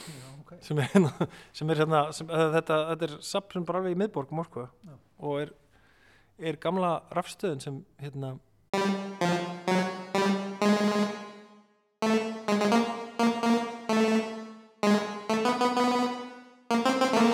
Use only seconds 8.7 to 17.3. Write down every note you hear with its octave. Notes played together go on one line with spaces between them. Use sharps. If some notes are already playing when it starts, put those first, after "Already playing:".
G3
F3
F#3
G3
G#3
A3
G#3
G#3
A#3
A#3
A#3
A3
G#3
A3
B3
B3
B3
A#3
C4
C4
A3
A#3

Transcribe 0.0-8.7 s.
okay. sem er hérna, sem er hérna sem, uh, þetta, þetta er safn sem bara alveg í miðborg Já. og er, er gamla rafstöðin sem hérna